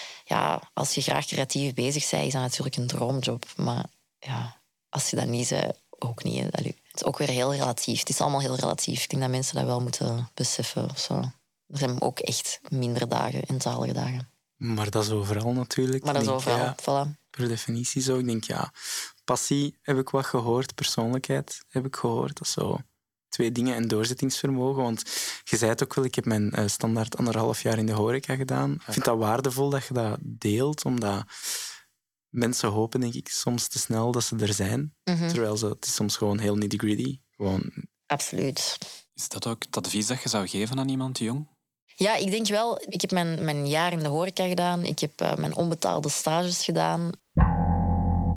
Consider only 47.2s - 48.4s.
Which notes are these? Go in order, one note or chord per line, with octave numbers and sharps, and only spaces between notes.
E1 A1 F2 E3